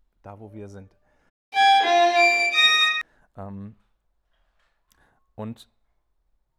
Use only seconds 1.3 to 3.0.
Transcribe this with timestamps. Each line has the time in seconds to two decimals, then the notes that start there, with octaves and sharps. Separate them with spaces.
1.54 G5 G#6
1.83 F4
2.17 D7
2.53 D#6 A#6